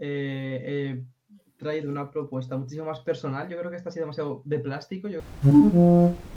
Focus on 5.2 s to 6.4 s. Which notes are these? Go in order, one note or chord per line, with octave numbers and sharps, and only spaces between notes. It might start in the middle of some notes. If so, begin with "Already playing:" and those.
C#3
D4
G#3
F3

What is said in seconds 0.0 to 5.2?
eh, eh, traído una propuesta muchísimo más personal. Yo creo que esta ha sido demasiado de plástico. Yo